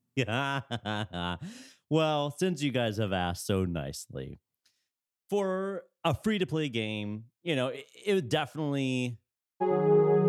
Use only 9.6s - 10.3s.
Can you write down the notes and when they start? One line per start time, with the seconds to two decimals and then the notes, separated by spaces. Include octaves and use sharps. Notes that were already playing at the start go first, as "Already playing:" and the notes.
Already playing: F#3 G#4
9.70 D#3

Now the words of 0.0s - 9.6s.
Yeah. well, since you guys have asked so nicely, for a free to play game, you know, it, it definitely